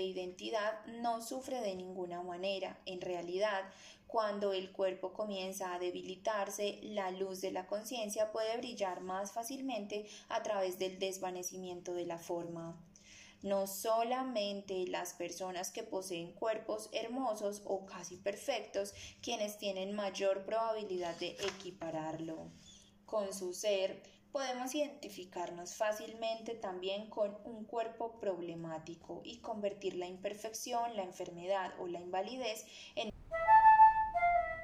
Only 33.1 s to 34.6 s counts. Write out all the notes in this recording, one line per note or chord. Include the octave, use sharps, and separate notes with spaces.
E5
A5
A5
A5
F5
E5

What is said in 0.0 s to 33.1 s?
identidad no sufre de ninguna manera. En realidad, cuando el cuerpo comienza a debilitarse, la luz de la conciencia puede brillar más fácilmente a través del desvanecimiento de la forma. No solamente las personas que poseen cuerpos hermosos o casi perfectos quienes tienen mayor probabilidad de equipararlo con su ser, podemos identificarnos fácilmente también con un cuerpo problemático y convertir la imperfección, la enfermedad o la invalidez en